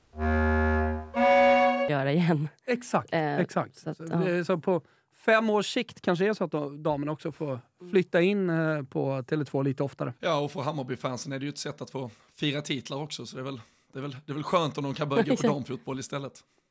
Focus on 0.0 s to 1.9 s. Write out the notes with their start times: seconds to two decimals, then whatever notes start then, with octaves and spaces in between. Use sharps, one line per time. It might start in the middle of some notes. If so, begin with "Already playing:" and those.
0.15 D#2
1.16 B3 C#5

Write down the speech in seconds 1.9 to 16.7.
göra igen. Exakt, eh, exakt. Så, att, ja. så på fem års sikt kanske är så att damerna också får flytta in eh, på Tele2 lite oftare. Ja, och för Hammarby-fansen är det ju ett sätt att få fira titlar också, så det är väl, det är väl, det är väl skönt om de kan börja gå på damfotboll istället.